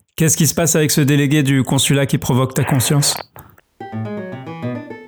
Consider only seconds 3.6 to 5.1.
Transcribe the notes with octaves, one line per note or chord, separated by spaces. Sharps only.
G4
A2
G#3
F#3
C3
E3
B2
D4
A4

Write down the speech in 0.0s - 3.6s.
Qu'est-ce qui se passe avec ce délégué du consulat qui provoque ta conscience?